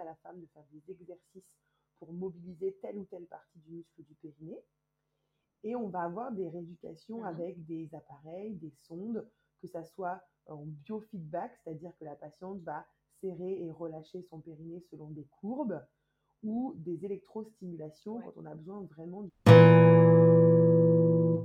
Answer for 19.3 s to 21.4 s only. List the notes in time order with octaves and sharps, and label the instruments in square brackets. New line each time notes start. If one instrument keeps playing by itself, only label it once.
[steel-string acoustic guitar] A#2 E3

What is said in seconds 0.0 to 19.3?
la femme de faire des exercices pour mobiliser telle ou telle partie du muscle du périnée. Et on va avoir des rééducations Mhm. avec des appareils, des sondes, que ça soit en biofeedback, c'est-à-dire que la patiente va serrer et relâcher son périnée selon des courbes, ou des électrostimulations Ouais. quand on a besoin vraiment de